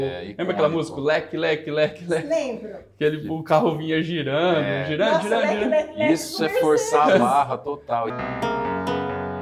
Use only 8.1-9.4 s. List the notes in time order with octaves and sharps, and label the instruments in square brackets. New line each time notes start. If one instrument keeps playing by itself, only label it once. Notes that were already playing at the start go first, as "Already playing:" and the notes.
Already playing: [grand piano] B2 [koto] A3
[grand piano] C2
[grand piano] C#3 [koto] A#3
[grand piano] F#2
[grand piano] C#3 [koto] B3
[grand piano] F#2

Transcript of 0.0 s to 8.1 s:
É, lembra aquela música? Leque, leque, leque, leque. Lembro. Que ele, o carro vinha girando, é. girando, Nossa, girando, leque, girando. Leque, leque, Isso é forçar a barra total.